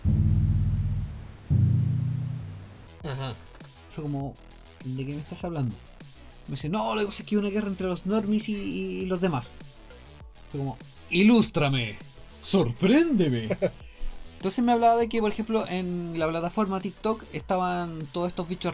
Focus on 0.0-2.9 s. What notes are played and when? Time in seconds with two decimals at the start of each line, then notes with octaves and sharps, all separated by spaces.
0.05 F1 D2 G#2
1.50 G2 B2 D#3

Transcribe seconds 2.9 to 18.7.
Ajá. Fue como, ¿de qué me estás hablando? Me dice, no, lo que pasa es que hay una guerra entre los normies y, y los demás. Fue como, ilústrame, sorpréndeme. Entonces me hablaba de que, por ejemplo, en la plataforma TikTok estaban todos estos bichos